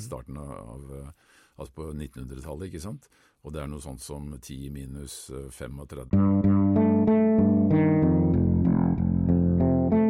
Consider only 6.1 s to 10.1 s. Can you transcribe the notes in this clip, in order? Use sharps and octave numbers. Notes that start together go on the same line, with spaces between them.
G2
G2
A3
A3
G2
D#3
F2
F1
F1
F1
F2
C3
A3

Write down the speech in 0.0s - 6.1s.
starten av altså på 1900-tallet, ikke sant? Og det er noe sånt som 10 minus 35.